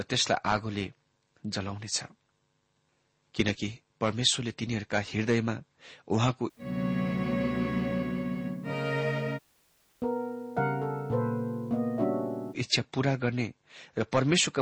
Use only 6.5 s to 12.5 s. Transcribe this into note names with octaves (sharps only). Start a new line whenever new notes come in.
D2 C3 F#3 B3 C#5
C#3 A3 A#4 D#5
B3 A#4
C#3 G3 A#4 F5 F#5
A4
A#2 A4 B4 C5
A#3 B3 D#5
G3 C#4 D4 F#4 E5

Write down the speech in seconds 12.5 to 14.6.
इच्छा पूरा गर्ने र परमेश्वरका